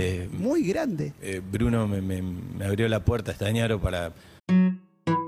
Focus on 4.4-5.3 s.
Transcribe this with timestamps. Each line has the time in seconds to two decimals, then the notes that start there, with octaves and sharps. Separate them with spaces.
4.49 F#3
5.07 E3